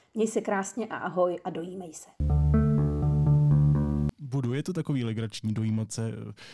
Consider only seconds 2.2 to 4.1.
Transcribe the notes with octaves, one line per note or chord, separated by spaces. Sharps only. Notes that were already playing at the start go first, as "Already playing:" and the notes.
Already playing: D2
D3
A3
D2
D3
D3
D2
D2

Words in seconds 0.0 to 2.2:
Měj se krásně a ahoj a dojímej se.